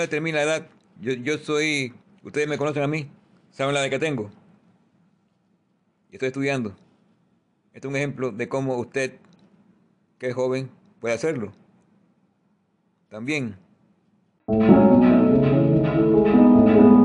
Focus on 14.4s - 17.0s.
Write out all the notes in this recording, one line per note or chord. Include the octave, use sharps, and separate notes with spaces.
A2
F#3 C#4
B2
A3 D#4 A4
C#3
E3 A3 C#4
D#3
A3 E4
G#3
B3 D#4
A2
G#3 B3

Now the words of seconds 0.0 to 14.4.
determina la edad. Yo, yo soy, ustedes me conocen a mí, saben la edad que tengo. Y estoy estudiando. Este es un ejemplo de cómo usted, que es joven, puede hacerlo. También